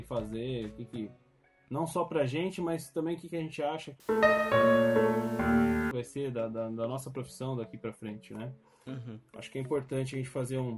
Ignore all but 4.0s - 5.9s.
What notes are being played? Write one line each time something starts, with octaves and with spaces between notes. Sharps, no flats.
A3
D#5
A#2 C#5
A3
D#2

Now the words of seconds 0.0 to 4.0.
fazer, o que, que não só pra gente, mas também o que, que a gente acha que